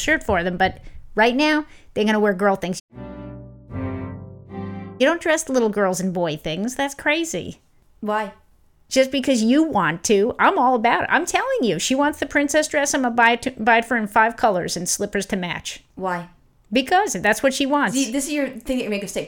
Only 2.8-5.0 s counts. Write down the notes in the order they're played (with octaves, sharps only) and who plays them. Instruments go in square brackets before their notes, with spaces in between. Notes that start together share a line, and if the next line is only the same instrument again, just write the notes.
[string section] B1 B2 G3 D4
G1 F2 C3 G3 C4
G1 G2 F3 C4 G4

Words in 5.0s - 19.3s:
You don't dress little girls in boy things. That's crazy. Why? Just because you want to, I'm all about it. I'm telling you, she wants the princess dress. I'm gonna buy it, to, buy it for her in five colors and slippers to match Why? because that's what she wants. See, this is your thing that you make a mistake.